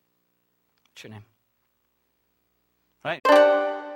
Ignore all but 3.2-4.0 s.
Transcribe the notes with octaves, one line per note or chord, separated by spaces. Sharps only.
D4 G4 C5 F#5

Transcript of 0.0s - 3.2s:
What's your name? Right?